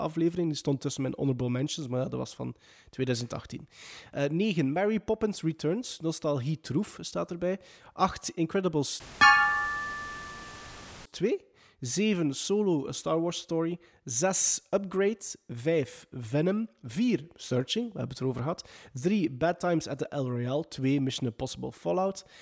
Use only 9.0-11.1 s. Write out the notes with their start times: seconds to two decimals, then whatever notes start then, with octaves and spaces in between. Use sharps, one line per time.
9.21 G#5 C#6 D6 F6 A6